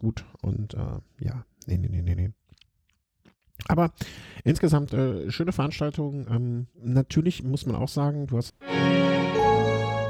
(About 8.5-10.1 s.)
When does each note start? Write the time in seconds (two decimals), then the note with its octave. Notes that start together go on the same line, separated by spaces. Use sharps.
8.67 G2 C#3 F3 C#4 F#4 A#4
9.35 A1 A#3 A4 C#5 G#5